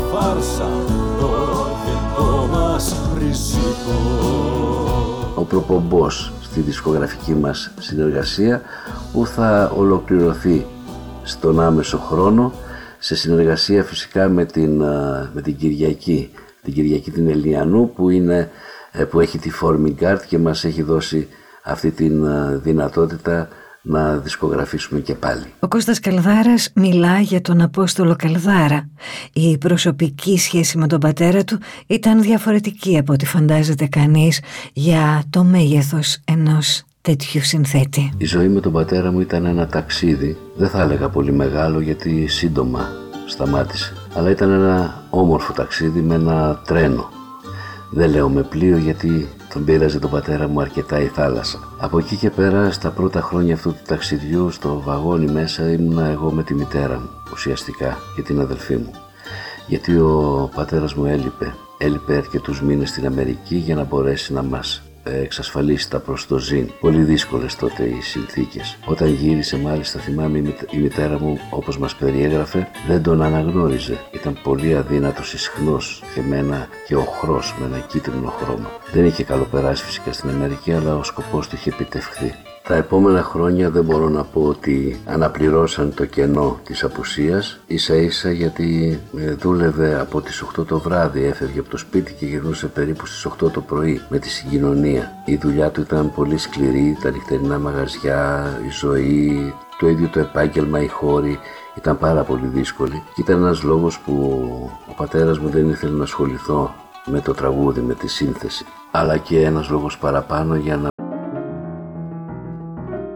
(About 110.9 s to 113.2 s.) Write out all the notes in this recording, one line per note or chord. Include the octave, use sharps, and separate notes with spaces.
F3 C4 D4
F3 C#4 D#4
D4 E4
C#3 D#4 F4
E2
E2
E2
E3
E3
B1
E3
E3
B1
F#4
G3 D#4 F4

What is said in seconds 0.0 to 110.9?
φάρσα το δικό μας ριζικό. Ο προπομπός στη δισκογραφική μας συνεργασία που θα ολοκληρωθεί στον άμεσο χρόνο σε συνεργασία φυσικά με την, με την Κυριακή την Κυριακή την Ελιανού που είναι ε, που έχει τη Forming Art και μας έχει δώσει αυτή τη ε, δυνατότητα να δισκογραφήσουμε και πάλι. Ο Κώστας Καλδάρας μιλά για τον Απόστολο Καλδάρα. Η προσωπική σχέση με τον πατέρα του ήταν διαφορετική από ό,τι φαντάζεται κανείς για το μέγεθος ενός τέτοιου συνθέτη. Η ζωή με τον πατέρα μου ήταν ένα ταξίδι, δεν θα έλεγα πολύ μεγάλο γιατί σύντομα σταμάτησε. Αλλά ήταν ένα όμορφο ταξίδι με ένα τρένο δεν λέω με πλοίο γιατί τον πήραζε τον πατέρα μου αρκετά η θάλασσα. Από εκεί και πέρα, στα πρώτα χρόνια αυτού του ταξιδιού, στο βαγόνι μέσα ήμουνα εγώ με τη μητέρα μου, ουσιαστικά, και την αδελφή μου. Γιατί ο πατέρας μου έλειπε. Έλειπε αρκετούς μήνες στην Αμερική για να μπορέσει να μας εξασφαλίσει τα προς το ζήν. Πολύ δύσκολες τότε οι συνθήκες. Όταν γύρισε μάλιστα θυμάμαι η μητέρα μου όπως μας περιέγραφε δεν τον αναγνώριζε. Ήταν πολύ αδύνατος ισχνός και με ένα και οχρός με ένα κίτρινο χρώμα. Δεν είχε καλοπεράσει φυσικά στην Αμερική αλλά ο σκοπός του είχε επιτευχθεί. Τα επόμενα χρόνια δεν μπορώ να πω ότι αναπληρώσαν το κενό της απουσίας. Ίσα ίσα γιατί ε, δούλευε από τις 8 το βράδυ έφευγε από το σπίτι και γυρνούσε περίπου στις 8 το πρωί με τη συγκοινωνία. Η δουλειά του ήταν πολύ σκληρή, τα νυχτερινά μαγαζιά, η ζωή, το ίδιο το επάγγελμα, η χώρη ήταν πάρα πολύ δύσκολη και ήταν ένας λόγος που ο πατέρας μου δεν ήθελε να ασχοληθώ με το τραγούδι, με τη σύνθεση. Αλλά και ένας λόγος παραπάνω για να